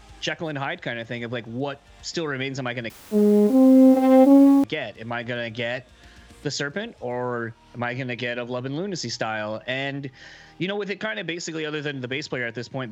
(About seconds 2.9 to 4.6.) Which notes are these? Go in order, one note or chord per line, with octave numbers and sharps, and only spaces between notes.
G#3
C4
C4
C#4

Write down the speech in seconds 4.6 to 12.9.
get? Am I going to get the Serpent or am I going to get a Love and Lunacy style? And you know, with it kind of basically, other than the bass player at this point